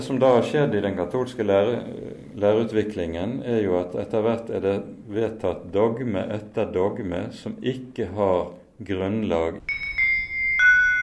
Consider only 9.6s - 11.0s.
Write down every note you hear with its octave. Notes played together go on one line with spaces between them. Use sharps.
C#7
C#7
C7
F#6